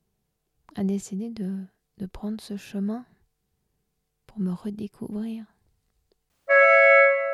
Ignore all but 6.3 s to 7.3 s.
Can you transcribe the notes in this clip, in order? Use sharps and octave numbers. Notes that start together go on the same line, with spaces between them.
C#5 E5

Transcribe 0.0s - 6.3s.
à décider de, de prendre ce chemin pour me redécouvrir.